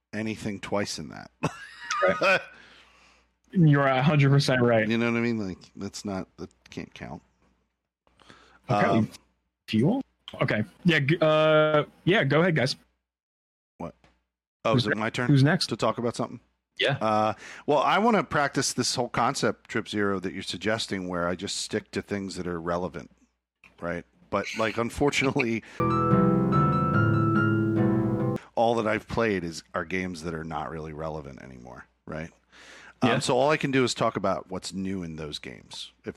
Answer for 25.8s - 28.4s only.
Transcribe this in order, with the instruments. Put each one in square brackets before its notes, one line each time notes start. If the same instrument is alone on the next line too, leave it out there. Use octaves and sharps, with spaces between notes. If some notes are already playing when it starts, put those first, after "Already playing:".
Already playing: [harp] E2 B2 G#3 D6
E6
C2 C3 F3 G#3
F2 D3 A3 E6
E6
A2 G#3 F6
E6
A2 G#3 F6
C2 B2 A3
C3